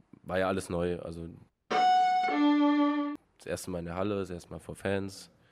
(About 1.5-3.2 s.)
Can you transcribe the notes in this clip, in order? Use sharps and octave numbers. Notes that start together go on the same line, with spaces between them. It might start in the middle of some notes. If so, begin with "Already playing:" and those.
F#5
D4